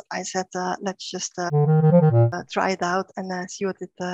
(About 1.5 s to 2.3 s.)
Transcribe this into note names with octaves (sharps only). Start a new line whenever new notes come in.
D3
D#3
D#3
F3
D#3
A#2